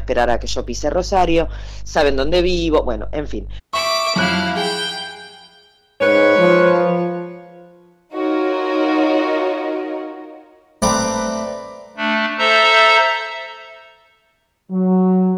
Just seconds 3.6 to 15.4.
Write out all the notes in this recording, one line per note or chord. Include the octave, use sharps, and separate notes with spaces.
E5 C#6 D6
F2 F#3 E4 F5 F#6
G#4 G5
G#2 B4 C#5
F3
D#4 F4 F#4 A#4 C#5 D#5
A3 C4 B4 D5 A#5 D6
A3 D4
A4 C5 E5 A#5
F#3